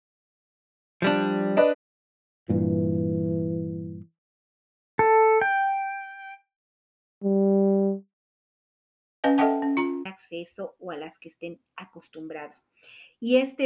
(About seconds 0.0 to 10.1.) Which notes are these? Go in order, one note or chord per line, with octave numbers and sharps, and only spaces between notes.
F3 G3 D4
D4 B4 D5 D#5
G2 A#2 E3
A4
G5
G3
C#4 B4 D#5 F5 G#5
A4 D#5 E5 F#5 G5 A5
C#4
F4 A#5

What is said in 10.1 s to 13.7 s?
acceso o a las que estén acostumbrados. Y este